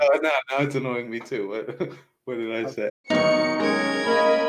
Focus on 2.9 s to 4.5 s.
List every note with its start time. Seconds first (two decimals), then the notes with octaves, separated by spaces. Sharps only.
3.10 D#3 F#3 B3 D#4 C#6 C#7
3.60 G#3 C#4 A#4 G#6
4.05 A#3 C#4 D#5 B5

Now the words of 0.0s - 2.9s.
Oh, no, now it's annoying me too. What, what did I say?